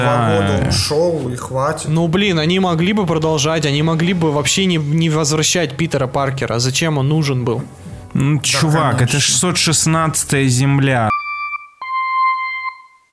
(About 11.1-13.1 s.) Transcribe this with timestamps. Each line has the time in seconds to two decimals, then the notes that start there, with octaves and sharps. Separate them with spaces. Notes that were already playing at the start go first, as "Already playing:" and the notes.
Already playing: D6
11.82 C6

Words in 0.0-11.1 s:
Два года ушел и хватит. Ну, блин, они могли бы продолжать, они могли бы вообще не, не возвращать Питера Паркера. Зачем он нужен был? Ну, чувак, это конечно. 616 земля.